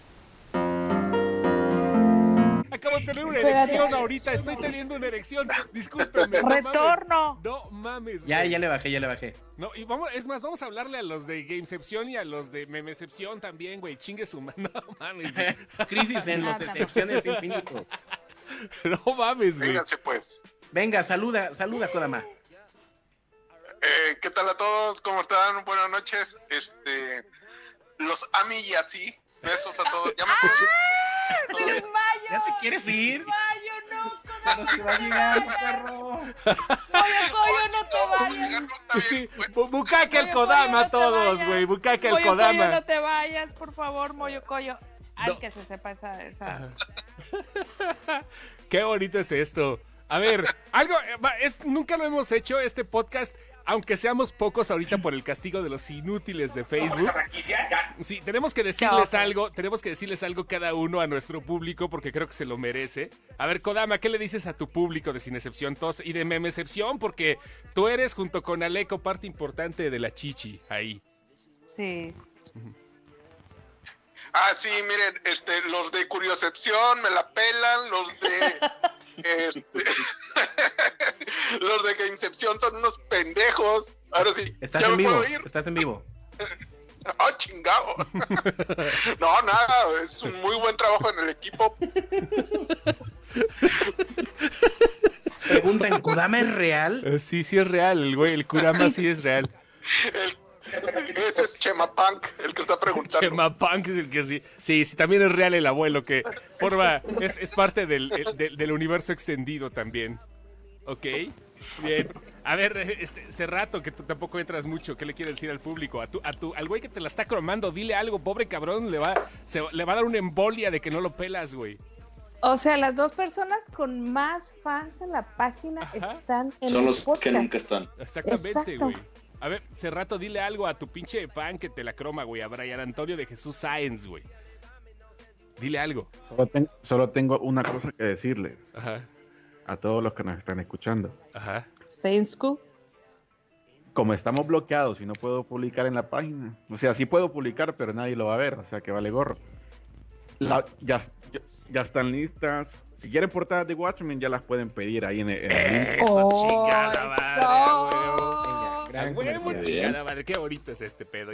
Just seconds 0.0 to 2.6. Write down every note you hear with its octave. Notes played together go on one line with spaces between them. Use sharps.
F2
G2
A#4
F2
F3
A3
A#2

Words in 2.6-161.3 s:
Acabo de tener una erección ahorita. Estoy teniendo una erección. Discúlpeme. no mames. Retorno. No mames, Ya, güey. ya le bajé, ya le bajé. No, y vamos, es más, vamos a hablarle a los de Gamecepción y a los de Memecepción también, güey. Chingue su mano. No mames. Crisis en los excepciones infinitos. No mames, güey. Vénganse, pues. Venga, saluda, saluda, Kodama. Eh, ¿Qué tal a todos? ¿Cómo están? Buenas noches. Este, los ami y así. Besos a todos. Ya me ¡Desmayo! ¿Ya te quieres ir? ¡Desmayo, no! Pero se va llegando, perro. ¡Coyo, coyo, no te vayas! Sí, bu- bucaque el Kodama a todos, güey. Bucaque el Kodama. no te vayas, por favor, Moyo Coyo. Ay, No. que se sepa esa... esa... Qué bonito es esto. A ver, algo, eh, va, es, nunca lo hemos hecho este podcast, aunque seamos pocos ahorita por el castigo de los inútiles de Facebook. Sí, tenemos que decirles algo, tenemos que decirles algo cada uno a nuestro público porque creo que se lo merece. A ver, Kodama, ¿qué le dices a tu público de Sin Excepción Tos y de Memecepción? Porque tú eres junto con Aleco parte importante de la chichi ahí. Sí. Ah, sí, miren, este, los de Curiocepción me la pelan, los de este, los de Gamecepción son unos pendejos. Ahora sí, Estás ¿ya en me vivo, puedo ir? estás en vivo. ¡Ah, chingado! no, nada, es un muy buen trabajo en el equipo. Preguntan, ¿Kodama es real? Eh, sí, sí es real, el güey, el Kurama sí es real. El- ese es Chema Punk, el que está preguntando. Chema Punk es el que sí. Sí, sí, también es real el abuelo, que forma, es, es parte del, el- del- del universo extendido también. Ok, bien. A ver, este, Cerrato, que tú tampoco entras mucho, ¿qué le quieres decir al público? A tu, a tu, al güey que te la está cromando, dile algo, pobre cabrón, le va, se, le va a dar una embolia de que no lo pelas, güey. O sea, las dos personas con más fans en la página Ajá. están en Son el los podcast. que nunca están. Exactamente, Exacto. güey. A ver, Cerrato, dile algo a tu pinche fan que te la croma, güey, a Brian Antonio de Jesús Sáenz, güey. Dile algo. Solo, ten- solo tengo una cosa que decirle Ajá, a todos los que nos están escuchando. ajá. Stay in school. Como estamos bloqueados y no puedo publicar en la página, o sea, sí puedo publicar, pero nadie lo va a ver, o sea que vale gorro. La- ya, ya, ya están listas. Si quieren portadas de Watchmen, ya las pueden pedir ahí en el, en el link. Eso, ¡Oh, chingada madre, eso! Gran comercial. qué bonito es este pedo.